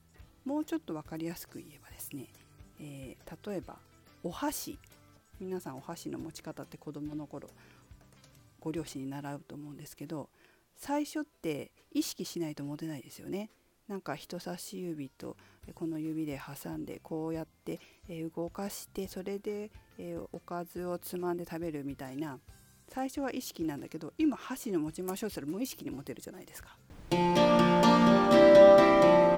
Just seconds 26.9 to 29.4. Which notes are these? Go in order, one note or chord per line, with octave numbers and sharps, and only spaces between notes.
F3
A#3 D4
F3
A#3 D4
G3
C4 E4 G4
G3
C4 E4 G4
F3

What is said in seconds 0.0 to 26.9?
もうちょっと分かりやすく言えばですね、えー、例えばお箸。皆さんお箸の持ち方って子どもの頃ご両親に習うと思うんですけど最初って意識しないと持てないですよね。なんか人差し指とこの指で挟んでこうやって動かしてそれでおかずをつまんで食べるみたいな最初は意識なんだけど今箸の持ちましょうそれ無意識に持てるじゃないですか。